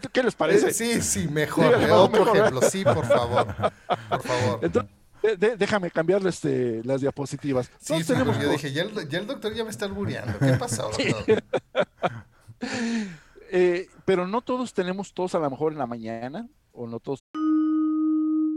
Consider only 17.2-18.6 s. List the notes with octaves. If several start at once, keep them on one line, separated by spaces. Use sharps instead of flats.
D#4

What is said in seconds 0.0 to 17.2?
¿Qué, les parece? Eh, sí, sí, mejor. otro ejemplo, sí, por favor. Por favor. Entonces, déjame cambiarle este, las diapositivas. Sí, tenemos yo dije, ya el, doctor ya me está albureando. ¿Qué pasó, doctor? Eh, pero no todos tenemos tos a lo mejor en la mañana, o no todos